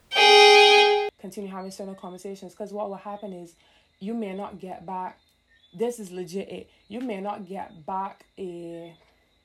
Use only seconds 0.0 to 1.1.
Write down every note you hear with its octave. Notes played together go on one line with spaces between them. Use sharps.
G#4 G5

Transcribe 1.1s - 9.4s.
Continue having certain conversations because what will happen is you may not get back. This is legit. It you may not get back a